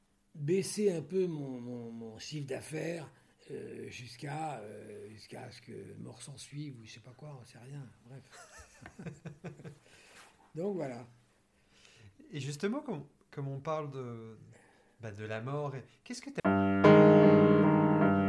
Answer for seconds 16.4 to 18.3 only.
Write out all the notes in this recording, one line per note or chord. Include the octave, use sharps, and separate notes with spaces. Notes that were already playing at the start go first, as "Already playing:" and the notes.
G2
D#3 G#3
G2
D#3 G#3
G2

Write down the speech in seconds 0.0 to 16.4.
baisser un peu mon, chiffre d'affaires euh, jusqu'à euh, jusqu'à ce que mort s'en suive ou je sais pas quoi, on sait rien. Bref. Donc voilà. Et justement, comme, comme on parle de, bah, de la mort, qu'est-ce que tu